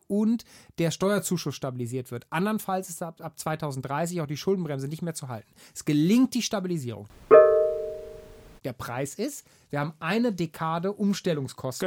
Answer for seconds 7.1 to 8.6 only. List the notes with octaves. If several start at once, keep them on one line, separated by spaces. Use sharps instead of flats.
G4 A4 A#4 C#5 D#5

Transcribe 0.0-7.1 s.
und der Steuerzuschuss stabilisiert wird. Andernfalls ist ab, ab 2030 auch die Schuldenbremse nicht mehr zu halten. Es gelingt die Stabilisierung.